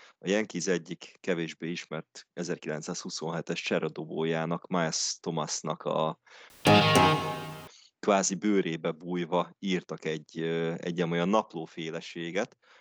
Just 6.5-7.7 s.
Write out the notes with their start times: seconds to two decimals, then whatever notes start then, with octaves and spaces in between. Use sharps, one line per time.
6.67 G#2 D#3
6.74 F3
6.81 D#3
6.95 F#2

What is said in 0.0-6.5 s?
a Yankees egyik kevésbé ismert 1927-es cseradobójának, Miles Thomasnak a